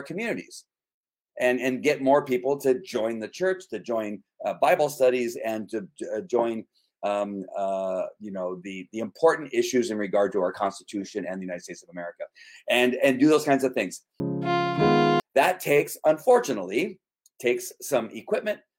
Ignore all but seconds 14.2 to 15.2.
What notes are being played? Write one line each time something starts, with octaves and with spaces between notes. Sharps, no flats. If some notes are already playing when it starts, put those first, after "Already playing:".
Already playing: C#3 F3 G#3
F4
D#3 G#3 B3 F4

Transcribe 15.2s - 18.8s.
That takes, unfortunately, takes some equipment,